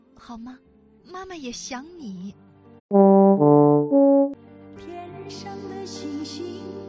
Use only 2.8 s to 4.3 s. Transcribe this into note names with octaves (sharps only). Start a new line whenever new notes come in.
G3
D3
C#4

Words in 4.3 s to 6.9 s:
天上的星星